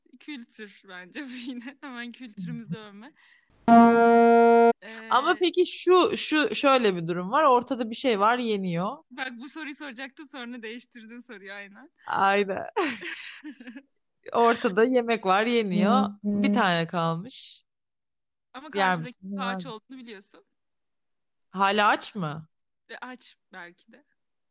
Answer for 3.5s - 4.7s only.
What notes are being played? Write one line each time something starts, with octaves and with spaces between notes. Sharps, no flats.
A#3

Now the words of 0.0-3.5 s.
Kültür bence bu yine. Hemen kültürümüzü övme.